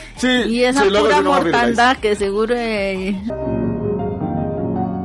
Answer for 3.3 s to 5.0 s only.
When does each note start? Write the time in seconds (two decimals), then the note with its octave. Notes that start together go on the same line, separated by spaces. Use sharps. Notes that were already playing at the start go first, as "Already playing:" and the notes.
Already playing: C2 D#5
3.42 A#2 F#3 C#4
3.61 G#1
3.80 G#2 F#3
3.99 F1 F5
4.19 F2 D#3 A#3
4.37 A#1 D#5
4.57 A#2 F#3 C#4 F5
4.76 F#2 F#5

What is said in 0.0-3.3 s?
Sí, Y esa sí, pura Firulais. mortandad que seguro eh,